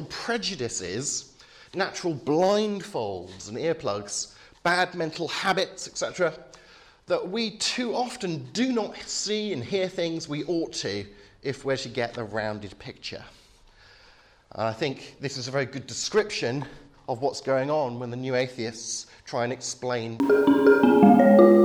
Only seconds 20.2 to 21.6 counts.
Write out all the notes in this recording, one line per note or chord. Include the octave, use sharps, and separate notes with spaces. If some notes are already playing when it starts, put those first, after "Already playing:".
Already playing: C#4
G#4
C#4
G#4
B3
G#3
C#5
F4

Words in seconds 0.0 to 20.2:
prejudices, natural blindfolds and earplugs, bad mental habits, etc., that we too often do not see and hear things we ought to if we're to get the rounded picture. And I think this is a very good description of what's going on when the new atheists try and explain